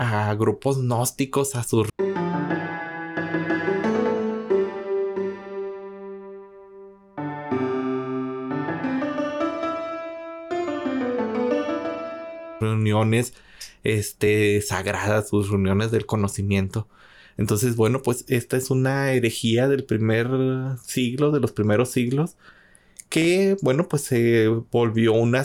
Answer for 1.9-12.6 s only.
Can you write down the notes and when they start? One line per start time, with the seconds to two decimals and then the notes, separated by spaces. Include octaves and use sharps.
1.99 G3
2.16 F3
2.33 D3
2.50 E3
3.17 E3
3.34 E3
3.50 E3
3.67 G3
3.84 A3
3.95 B3
4.06 A3
4.50 G3
5.16 G3
7.18 D3
7.51 C3
8.51 D3
8.68 E3
8.84 C4
9.01 D4
9.18 D4
9.40 E4
9.63 E4
10.51 F4
10.67 D4
10.85 C4
11.01 B3
11.18 A3
11.35 B3
11.51 D4
11.69 E4
11.85 E4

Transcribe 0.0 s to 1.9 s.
a grupos gnósticos a sus